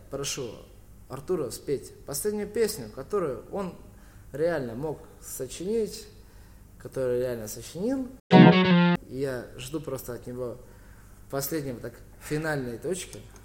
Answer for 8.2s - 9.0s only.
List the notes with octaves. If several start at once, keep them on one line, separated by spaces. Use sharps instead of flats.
C#3 E3 F#3 G#3 B3 D#4
F3
F#3
F#3
F3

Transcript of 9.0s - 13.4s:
И я жду просто от него последнего так финальной точки.